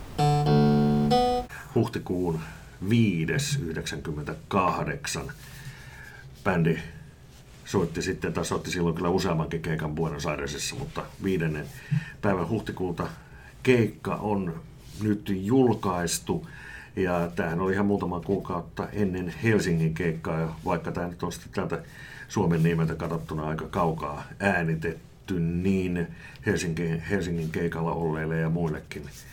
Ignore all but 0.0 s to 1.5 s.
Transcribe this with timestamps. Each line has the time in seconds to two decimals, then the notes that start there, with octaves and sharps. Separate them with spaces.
0.19 D3
0.46 D2
1.11 B3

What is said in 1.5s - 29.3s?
huhtikuun 5.98. Bändi soitti sitten, tai soitti silloin kyllä useammankin keikan Buenos Airesissa, mutta viidennen päivän huhtikuuta keikka on nyt julkaistu. Ja tämähän oli ihan muutama kuukautta ennen Helsingin keikkaa, vaikka tämä nyt on sitten täältä Suomen nimeltä katsottuna aika kaukaa äänitetty, niin Helsingin, Helsingin keikalla olleille ja muillekin